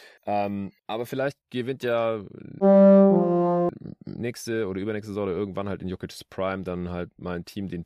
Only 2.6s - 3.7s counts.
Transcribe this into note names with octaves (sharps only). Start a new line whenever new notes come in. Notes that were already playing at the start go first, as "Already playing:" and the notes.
Already playing: G3
F3